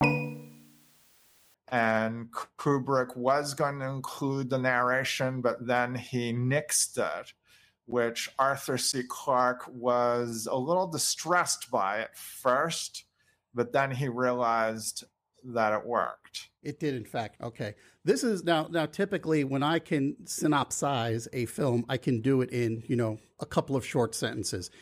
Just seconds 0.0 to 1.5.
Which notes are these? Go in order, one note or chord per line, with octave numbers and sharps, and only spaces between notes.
D3 A#3 B4 D#7